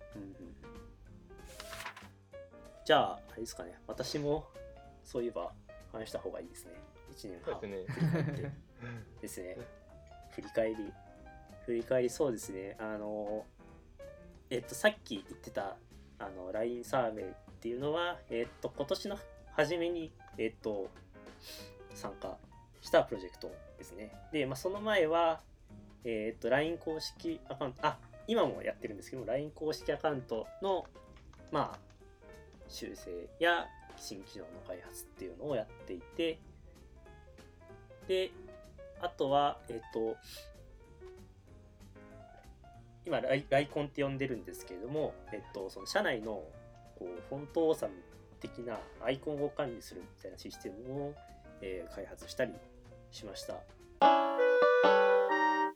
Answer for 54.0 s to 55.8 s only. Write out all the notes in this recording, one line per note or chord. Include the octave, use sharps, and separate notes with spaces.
C#4 D4 E4
B4
D5
G3 A4 C#5
D#4 G4 A#5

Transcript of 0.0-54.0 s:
うんうん、じゃあ、あれですかね、私もそういえば話した方がいいですね。1年半ですね。振り返ってですね。振り返り、振り返りそうですね。あの、えっと、さっき言ってた あの LINE サーベイっていうのは、えっと、今年の 初めに、えっと、参加したプロジェクトですね。で、まあ、その前は、えっと、LINE 公式アカウント、あ、今もやってるんですけど、LINE 公式アカウントの、まあ、修正や新機能の開発っていうのをやっていて、で、あとは、えっと、今ライ、ライコンって呼んでるんですけれども、えっと、その社内のこうフォントオーサム的なアイコンを管理するみたいなシステムを、えー開発したりしました。